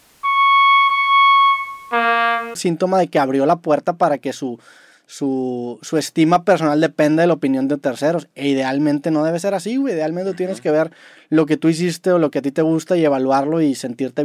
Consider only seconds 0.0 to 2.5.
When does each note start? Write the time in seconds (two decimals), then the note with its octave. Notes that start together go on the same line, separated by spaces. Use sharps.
0.24 C#6
0.90 C#6
1.93 A#3